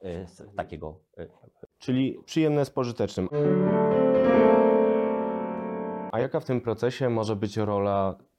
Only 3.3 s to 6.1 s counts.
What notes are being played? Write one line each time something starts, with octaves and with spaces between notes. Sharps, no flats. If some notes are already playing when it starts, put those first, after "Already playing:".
Already playing: D3
F#3
G3
A3
C4
C4
A#3
A3
A#3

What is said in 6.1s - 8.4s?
A jaka w tym procesie może być rola